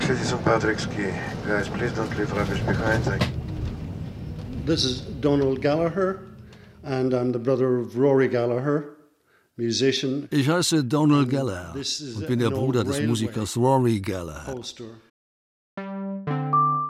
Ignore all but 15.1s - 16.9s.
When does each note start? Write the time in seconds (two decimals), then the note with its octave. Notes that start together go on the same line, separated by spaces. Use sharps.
15.77 G3
16.27 D3 C4
16.53 D6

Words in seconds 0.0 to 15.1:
City St. Patrick's Key. Guys, please don't leave rubbish behind. This is Donald Gallagher and I'm the brother of Rory Gallagher. Ich heiße Donald Gallagher und bin der Bruder des Musikers Rory Gallagher.